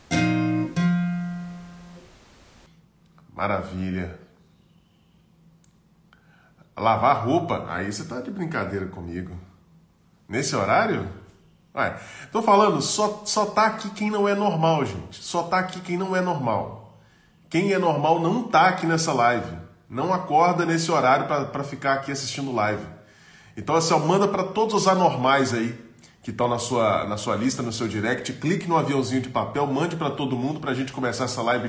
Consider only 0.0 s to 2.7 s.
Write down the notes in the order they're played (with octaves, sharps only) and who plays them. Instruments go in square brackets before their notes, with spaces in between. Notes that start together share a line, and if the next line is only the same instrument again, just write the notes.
[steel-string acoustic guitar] A#2 F3 D#4 F5
F3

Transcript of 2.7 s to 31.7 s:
Maravilha. Lavar roupa? Aí você está de brincadeira comigo. Nesse horário? Ué, tô falando, só, só tá aqui quem não é normal, gente. Só tá aqui quem não é normal. Quem é normal não tá aqui nessa live. Não acorda nesse horário para ficar aqui assistindo live. Então, assim, ó, manda para todos os anormais aí que estão na sua, na sua lista, no seu direct. Clique no aviãozinho de papel, mande para todo mundo para a gente começar essa live